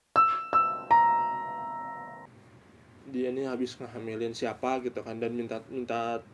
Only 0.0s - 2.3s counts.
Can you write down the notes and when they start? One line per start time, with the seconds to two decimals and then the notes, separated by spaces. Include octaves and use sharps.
0.16 E6
0.53 E6
0.91 A#5